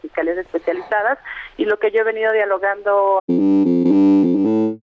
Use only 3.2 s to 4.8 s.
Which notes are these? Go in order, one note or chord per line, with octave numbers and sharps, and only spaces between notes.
F2
G2
F2
F2
G2
F2
G2
A2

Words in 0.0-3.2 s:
fiscalías especializadas y lo que yo he venido dialogando